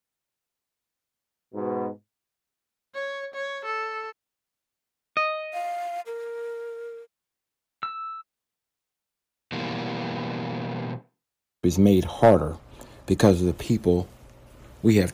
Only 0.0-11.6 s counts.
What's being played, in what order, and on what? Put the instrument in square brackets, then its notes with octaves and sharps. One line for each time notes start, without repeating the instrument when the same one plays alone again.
[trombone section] G#2 B2
[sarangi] C#5
C#5
A4
[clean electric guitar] D#5
[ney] F5
A#4
[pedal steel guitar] E6
[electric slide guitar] B2 E3 G3 A#3